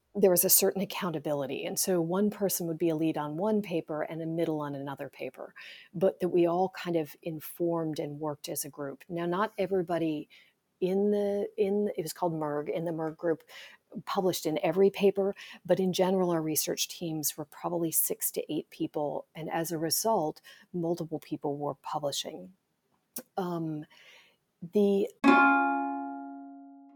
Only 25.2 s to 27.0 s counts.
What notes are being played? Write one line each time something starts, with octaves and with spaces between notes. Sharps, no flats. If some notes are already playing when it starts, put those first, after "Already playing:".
C#4 F4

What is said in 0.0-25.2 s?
there was a certain accountability. And so one person would be a lead on one paper and a middle on another paper, but that we all kind of informed and worked as a group. Now, not everybody in the in it was called MERG in the MERG group published in every paper, but in general, our research teams were probably six to eight people, and as a result, multiple people were publishing. Um, the